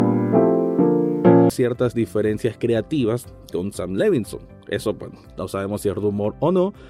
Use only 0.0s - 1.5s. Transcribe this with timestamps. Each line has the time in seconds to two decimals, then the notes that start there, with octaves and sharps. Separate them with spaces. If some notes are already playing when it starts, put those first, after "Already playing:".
Already playing: A#2 G3 B3 D4
0.33 F3 A3 C4 E4 G4
0.78 D3 F3 A#3
1.24 A#2 F3 A#3 C#4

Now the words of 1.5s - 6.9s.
ciertas diferencias creativas con Sam Levinson. Eso, bueno, no sabemos si es rumor o no,